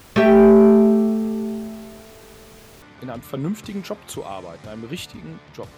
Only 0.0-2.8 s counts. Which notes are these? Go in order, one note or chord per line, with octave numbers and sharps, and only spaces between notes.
A3 G4 E5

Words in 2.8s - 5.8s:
in einem vernünftigen Job zu arbeiten, einem richtigen Job.